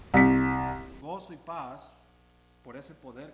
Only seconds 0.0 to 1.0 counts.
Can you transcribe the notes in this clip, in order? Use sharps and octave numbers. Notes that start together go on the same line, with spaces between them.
C2 B6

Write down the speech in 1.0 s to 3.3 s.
gozo y paz por ese poder